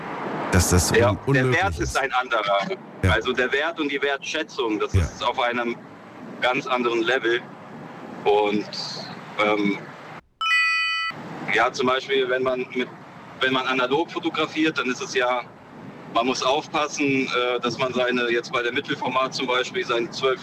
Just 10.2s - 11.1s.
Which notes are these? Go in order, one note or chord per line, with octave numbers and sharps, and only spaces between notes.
E6 B6 D#7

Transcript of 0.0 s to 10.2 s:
dass das ja, un der unmöglich Wert ist ein anderer. Ja. Also der Wert und die Wertschätzung, das Ja. ist auf einem ganz anderen Level. Und ähm,